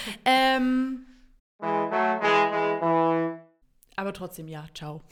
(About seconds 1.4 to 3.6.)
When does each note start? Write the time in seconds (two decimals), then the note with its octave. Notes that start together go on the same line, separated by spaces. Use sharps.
1.60 E3 G#3
1.90 F#3 A3
2.21 E3 G#3
2.50 E3 G#3
2.81 E3